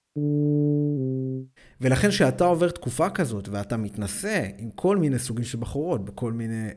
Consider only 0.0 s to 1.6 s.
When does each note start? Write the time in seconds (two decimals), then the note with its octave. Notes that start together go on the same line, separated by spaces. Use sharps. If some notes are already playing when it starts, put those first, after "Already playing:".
0.17 D3
0.97 C3